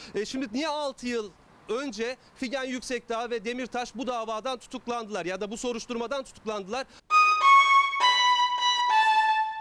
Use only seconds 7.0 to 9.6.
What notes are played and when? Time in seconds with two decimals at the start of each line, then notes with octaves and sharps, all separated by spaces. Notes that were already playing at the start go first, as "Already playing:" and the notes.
7.11 D#6
7.41 C#6
8.00 B5
8.59 B5
8.90 A5